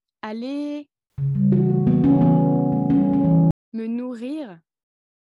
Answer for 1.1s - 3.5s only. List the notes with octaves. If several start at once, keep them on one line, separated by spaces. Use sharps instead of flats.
C#3
G3
E3 F#4
A3
E3 B3
E3 C#4
E3 B3
E3
E3
A3
G3 C#4
B3
C#4
E3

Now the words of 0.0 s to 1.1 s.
allait